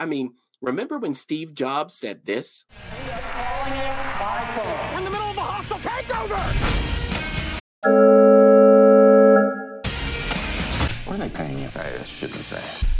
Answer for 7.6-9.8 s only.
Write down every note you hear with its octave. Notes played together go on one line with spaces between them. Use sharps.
G#3 C4 A4 A#4 C#5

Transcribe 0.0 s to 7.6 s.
I mean, remember when Steve Jobs said this? In the middle of a hostile takeover!